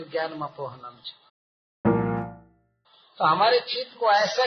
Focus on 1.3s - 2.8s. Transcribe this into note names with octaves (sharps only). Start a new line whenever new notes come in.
C2 A#2 F3 A#3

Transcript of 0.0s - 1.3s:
ज्ञान मपोहनम